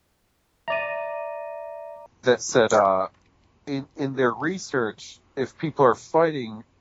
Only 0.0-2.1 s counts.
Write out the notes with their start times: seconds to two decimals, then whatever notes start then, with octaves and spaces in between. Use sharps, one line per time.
0.68 D5 E5 A#5 D#7